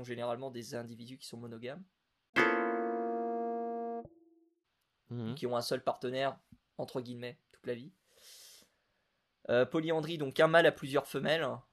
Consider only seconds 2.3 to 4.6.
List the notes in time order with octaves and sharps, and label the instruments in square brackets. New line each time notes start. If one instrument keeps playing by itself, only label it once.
[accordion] A#3 [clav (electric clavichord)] B3 C#4 C5 [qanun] E4 F4 A4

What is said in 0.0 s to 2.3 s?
généralement des individus qui sont monogames